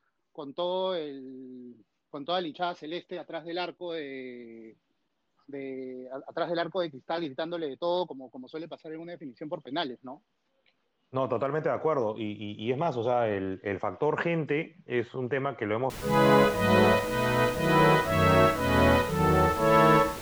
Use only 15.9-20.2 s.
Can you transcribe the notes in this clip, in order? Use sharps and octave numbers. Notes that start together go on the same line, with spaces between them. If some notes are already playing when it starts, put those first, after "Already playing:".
C#3 E3 G#3 G#4 B4
G#2 F#3 A3 B4 D#5
B2 A3 D#4 B4 D#5
D#3 F#3 A3 E4 B4 D#5
F#2 D#3 A3 D#4 C#5 E5
E2 B2 A3 C#4 B4 D#5
E2 D#3 F#3 A4
D#3 A3 E4 A4 C#5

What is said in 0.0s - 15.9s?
con todo el, con toda la hinchada celeste atrás del arco de, de, atrás del arco de cristal gritándole de todo, como, como suele pasar en una definición por penales, ¿no? No, totalmente de acuerdo. Y, es más, o sea, el, el, factor gente es un tema que lo hemos